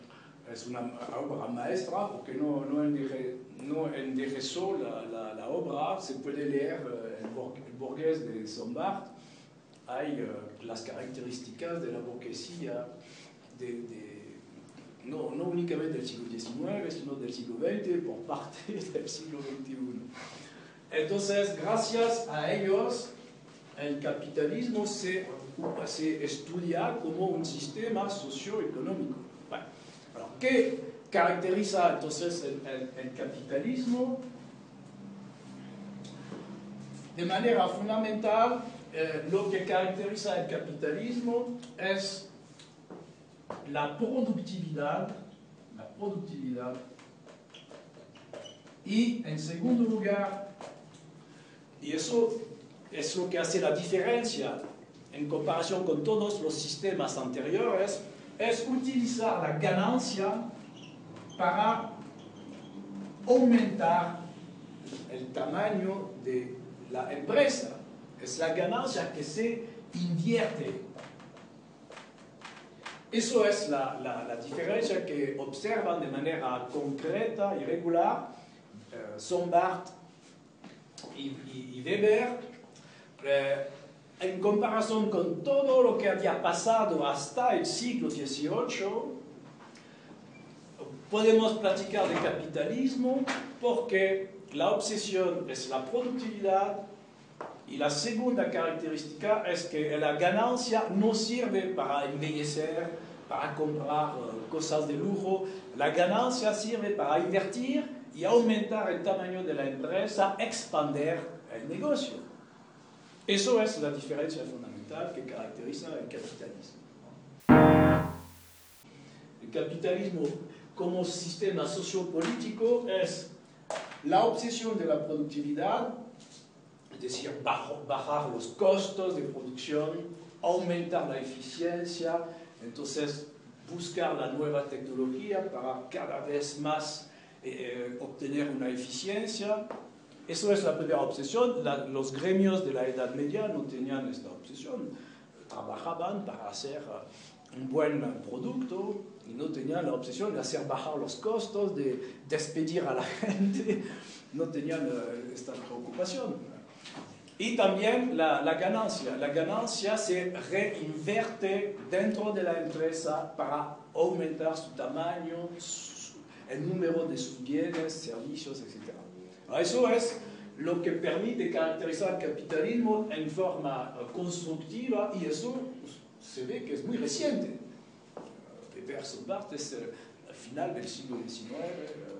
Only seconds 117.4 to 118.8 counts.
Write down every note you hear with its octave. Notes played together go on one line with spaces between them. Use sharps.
F1 F2 D#3 A#3 D#4